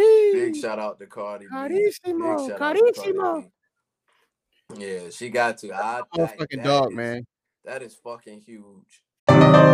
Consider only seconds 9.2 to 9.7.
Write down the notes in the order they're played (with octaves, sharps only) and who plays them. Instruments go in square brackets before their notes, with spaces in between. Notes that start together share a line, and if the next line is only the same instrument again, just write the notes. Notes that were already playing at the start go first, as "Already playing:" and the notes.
[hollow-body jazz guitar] C3 D#3 F#3 [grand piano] D5
[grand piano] D#5
C5 D5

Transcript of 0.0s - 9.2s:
Big shout out to Cardi. B. Carissimo, Big out to Cardi Carissimo. Yeah, she got to. I Motherfucking that dog, is- man. That is fucking huge.